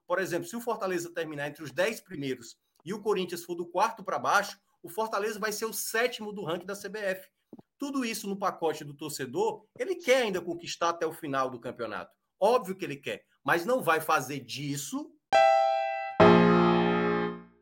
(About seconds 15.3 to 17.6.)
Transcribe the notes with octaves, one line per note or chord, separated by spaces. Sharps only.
E5 G5
A#1 F3 G#4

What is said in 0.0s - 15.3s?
Por exemplo, se o Fortaleza terminar entre os dez primeiros e o Corinthians for do quarto para baixo, o Fortaleza vai ser o sétimo do ranking da CBF. Tudo isso no pacote do torcedor, ele quer ainda conquistar até o final do campeonato. Óbvio que ele quer, mas não vai fazer disso